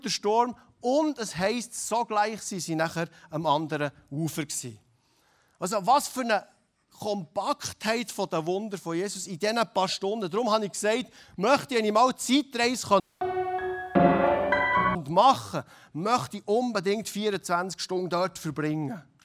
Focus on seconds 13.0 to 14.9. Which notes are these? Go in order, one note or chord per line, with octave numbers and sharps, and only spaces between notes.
F#4
G#6
C2 F2 C#4 F4 F5
D5 F#5
B5 G6 B6
B1 C#6 F#6